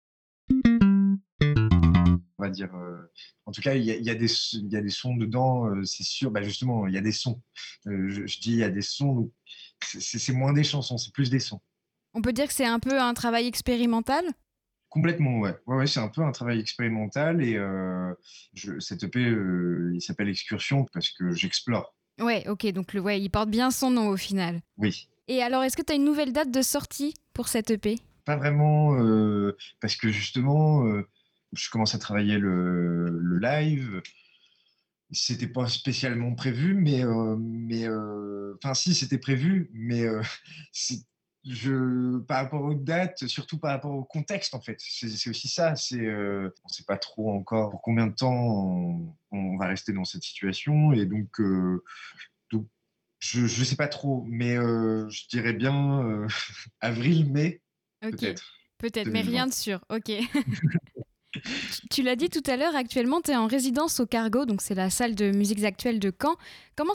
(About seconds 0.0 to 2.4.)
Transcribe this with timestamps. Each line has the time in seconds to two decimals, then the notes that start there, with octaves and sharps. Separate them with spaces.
0.50 C4
0.65 A#3
0.81 G3
1.41 D3
1.56 A2
1.71 F2
1.83 E2
1.94 F2
2.06 F2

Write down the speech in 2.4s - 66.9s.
va dire. En tout cas, il y a, y, a des sons dedans, c'est sûr. Bah justement, il y a des sons. Je, dis il y a des sons, c'est moins des chansons, c'est plus des sons. On peut dire que c'est un peu un travail expérimental? Complètement, ouais. Ouais, ouais c'est un peu un travail expérimental et euh, je, cette EP, euh, il s'appelle Excursion parce que j'explore. Ouais, ok, donc le, ouais, il porte bien son nom au final. Oui. Et alors, est-ce que tu as une nouvelle date de sortie pour cette EP Pas vraiment, euh, parce que justement, euh, je commence à travailler le, le live. C'était pas spécialement prévu, mais mais enfin si c'était prévu, mais c'est je, par rapport aux dates, surtout par rapport au contexte, en fait. C'est aussi ça. C'est, euh, on ne sait pas trop encore pour combien de temps on, va rester dans cette situation. Et donc, euh, donc je ne sais pas trop, mais euh, je dirais bien avril, mai, peut-être. Peut-être, mais rien de sûr. Ok. tu l'as dit tout à l'heure, actuellement, tu es en résidence au Cargo, donc c'est la salle de musiques actuelles de Caen. Comment